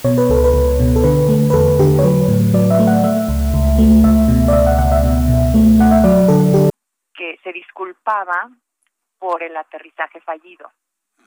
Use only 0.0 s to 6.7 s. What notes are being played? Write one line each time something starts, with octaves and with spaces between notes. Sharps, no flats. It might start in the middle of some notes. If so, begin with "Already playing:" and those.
B2 C#5
B4
C#2 A4
B4
C#2
B2
A4
D3 B4
A3
B4
E2 A4
D3 G4
C#5
F#3 B4
A2
F#3 D5
E5
A3
F#5
A3 E5
C#2
C#2
A3
C#2 E5
B2
D5
C#2 E5
F#5
C#2 F#5
E5
B2
B2
A3
A3 F#5
E5
F#3 D5
D3 A4
D3 G4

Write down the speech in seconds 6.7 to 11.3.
que se disculpaba por el aterrizaje fallido,